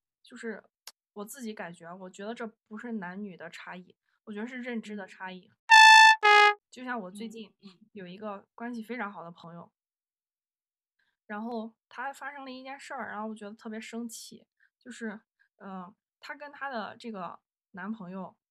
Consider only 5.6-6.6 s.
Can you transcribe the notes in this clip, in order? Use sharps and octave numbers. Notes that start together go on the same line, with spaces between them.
A5
G#4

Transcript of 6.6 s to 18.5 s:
就像我最嗯近嗯有一个关系非常好的朋友，然后他发生了一件事儿，然后我觉得特别生气，就是，嗯、她跟她的这个男朋友，